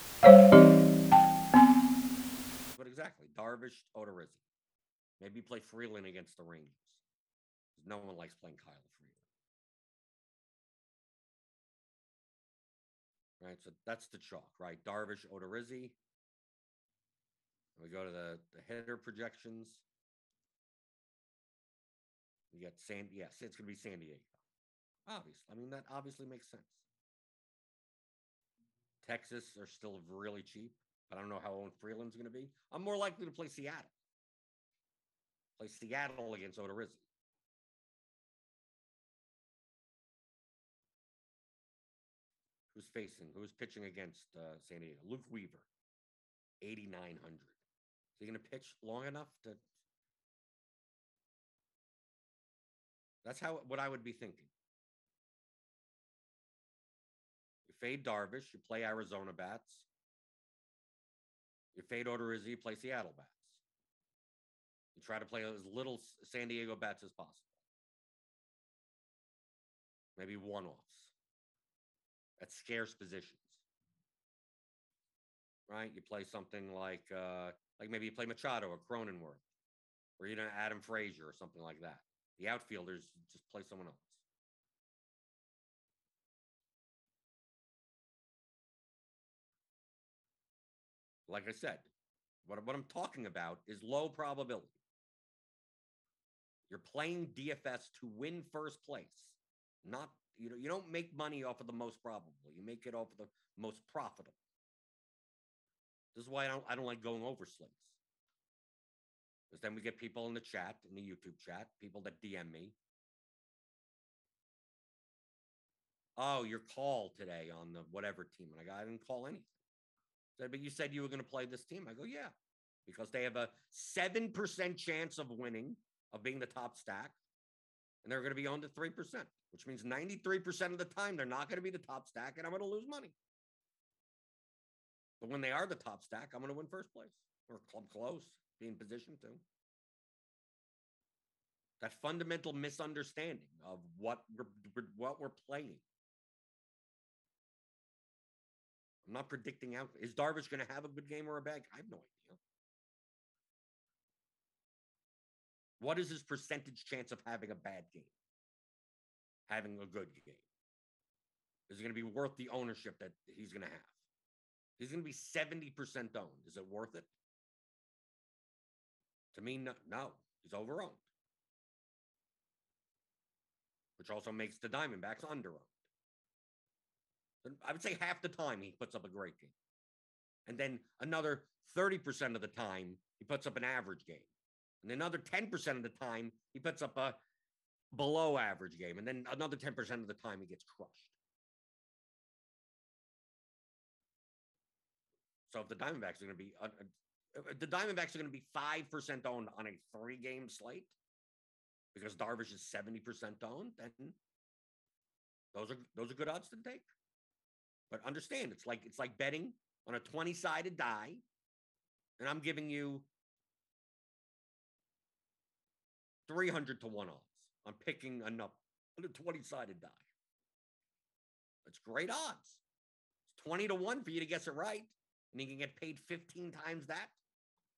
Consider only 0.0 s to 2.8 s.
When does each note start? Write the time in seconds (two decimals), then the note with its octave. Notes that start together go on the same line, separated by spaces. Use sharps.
0.23 G3 C5 C#5 F5
0.52 E3 C4 D#4 G4 D5
1.12 G5 A5
1.54 B3 C4 G#5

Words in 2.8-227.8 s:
what exactly. Darvish, Odorizzi. Maybe play Freeland against the Rangers. No one likes playing Kyle Freeland. Right, so that's the chalk, right? Darvish, Odorizzi. We go to the, the hitter projections. We got San, yes, it's going to be San Diego. Obviously, I mean that obviously makes sense. Texas are still really cheap, but I don't know how owned Freeland's going to be. I'm more likely to play Seattle. Play Seattle against Odorizzi. Who's facing? Who's pitching against uh, San Diego? Luke Weaver, 8,900. Is he going to pitch long enough to? That's how what I would be thinking. You fade Darvish, you play Arizona bats. You fade Odorizzi, you play Seattle bats. You try to play as little San Diego bats as possible. Maybe one offs at scarce positions. Right? You play something like uh like maybe you play Machado or Cronenworth, or you know Adam Frazier or something like that. The outfielders just play someone else. Like I said, what, what I'm talking about is low probability. You're playing DFS to win first place, not you know you don't make money off of the most probable. You make it off of the most profitable. This is why I don't I don't like going over slates. Because then we get people in the chat, in the YouTube chat, people that DM me. oh, your call today on the whatever team. And I go, I didn't call anything. But you said you were going to play this team. I go, yeah, because they have a 7% chance of winning, of being the top stack. And they're going to be owned at 3%, which means 93% of the time they're not going to be the top stack and I'm going to lose money. But when they are the top stack, I'm going to win first place or club close, be in position to. That fundamental misunderstanding of what we're what we're playing. I'm not predicting out. Is Darvish going to have a good game or a bad? I have no idea. What is his percentage chance of having a bad game? Having a good game? Is it going to be worth the ownership that he's going to have? He's going to be 70% owned. Is it worth it? To me, no, no. He's overowned. Which also makes the Diamondbacks underowned. I would say half the time he puts up a great game. And then another 30% of the time, he puts up an average game. And another 10% of the time, he puts up a below average game. And then another 10% of the time, he gets crushed. So if the Diamondbacks are going to be, uh, the Diamondbacks are going to be 5% owned on a three game slate because Darvish is 70% owned, then those are those are good odds to take. But understand, it's like it's like betting on a 20-sided die, and I'm giving you 300 to 1 odds. I'm picking enough on a 20-sided die. That's great odds. It's 20 to 1 for you to guess it right and you can get paid 15 times that.